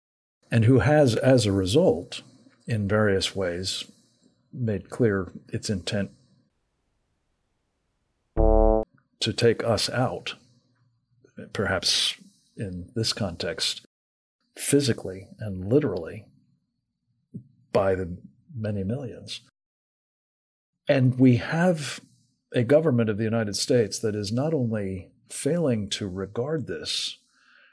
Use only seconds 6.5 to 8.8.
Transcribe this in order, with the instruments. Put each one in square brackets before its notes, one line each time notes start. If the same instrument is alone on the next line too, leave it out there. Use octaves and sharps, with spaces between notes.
[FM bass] D1 [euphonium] A2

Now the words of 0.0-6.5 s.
and who has, as a result, in various ways, made clear its intent